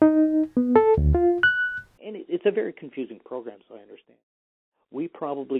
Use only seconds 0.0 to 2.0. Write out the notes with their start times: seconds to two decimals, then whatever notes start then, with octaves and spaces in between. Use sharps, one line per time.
0.02 D#4
0.57 B3
0.76 A4
0.98 D2
1.15 F4
1.43 F#6